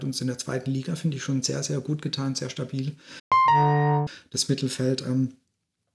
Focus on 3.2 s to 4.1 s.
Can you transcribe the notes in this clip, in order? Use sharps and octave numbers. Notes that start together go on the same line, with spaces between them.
C6
D3 A#5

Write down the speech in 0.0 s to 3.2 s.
uns in der zweiten Liga, finde ich, schon sehr, sehr gut getan, sehr stabil.